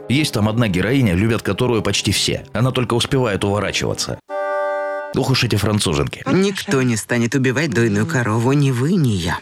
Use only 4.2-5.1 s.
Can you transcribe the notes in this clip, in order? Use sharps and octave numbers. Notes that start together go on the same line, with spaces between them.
D4 G4